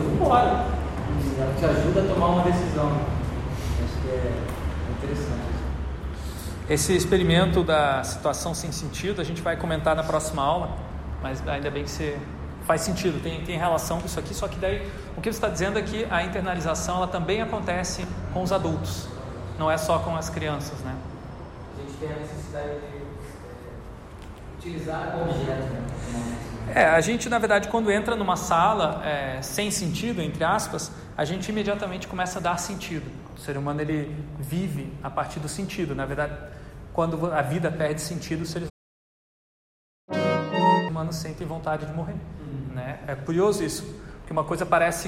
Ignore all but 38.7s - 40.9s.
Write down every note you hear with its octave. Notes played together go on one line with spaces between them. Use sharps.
G2 D#3 F#3 B3 C4 D#4
F3 G3 A4 C#5 A#5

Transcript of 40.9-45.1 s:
humanos sentem vontade de morrer. Uhum. Né? É curioso isso, que uma coisa parece